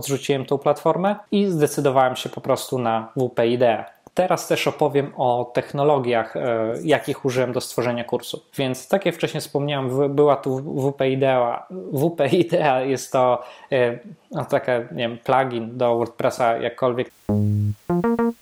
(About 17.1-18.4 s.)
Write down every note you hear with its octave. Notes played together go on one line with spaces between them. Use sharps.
G#2
F3
A#3
A#3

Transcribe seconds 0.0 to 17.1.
odrzuciłem tą platformę i zdecydowałem się po prostu na WP Idea. Teraz też opowiem o technologiach, e, jakich użyłem do stworzenia kursu. Więc tak jak wcześniej wspomniałem, była tu WP Idea. WP Idea jest to e, no, taki nie wiem, plugin do WordPressa, jakkolwiek